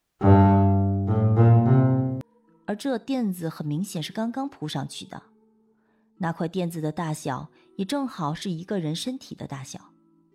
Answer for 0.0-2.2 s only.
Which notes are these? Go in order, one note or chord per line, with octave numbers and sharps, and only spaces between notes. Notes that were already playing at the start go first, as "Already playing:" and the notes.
G2
A2
A#2
C3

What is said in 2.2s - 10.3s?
而这垫子很明显是刚刚铺上去的。那块垫子的大小也正好是一个人身体的大小，